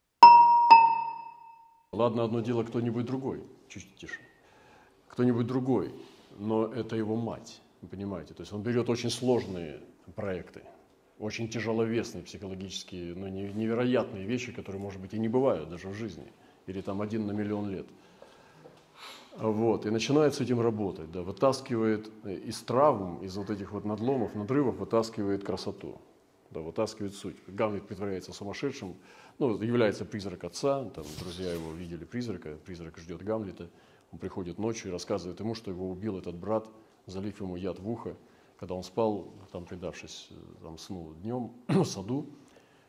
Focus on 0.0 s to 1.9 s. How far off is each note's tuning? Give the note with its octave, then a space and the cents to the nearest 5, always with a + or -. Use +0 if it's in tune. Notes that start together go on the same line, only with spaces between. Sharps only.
A#5 +30
A#5 -30